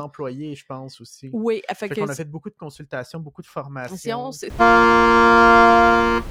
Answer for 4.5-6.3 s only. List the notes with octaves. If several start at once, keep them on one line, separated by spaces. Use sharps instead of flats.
A#3 F4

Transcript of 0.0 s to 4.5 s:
employés, je pense, aussi. Oui, fait Fait que qu'on a fait beaucoup de consultations, beaucoup de formations c'est